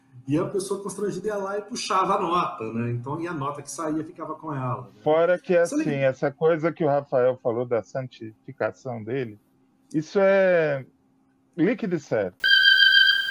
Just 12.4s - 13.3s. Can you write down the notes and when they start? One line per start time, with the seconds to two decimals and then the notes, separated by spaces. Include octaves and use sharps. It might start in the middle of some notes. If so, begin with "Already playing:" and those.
12.44 G6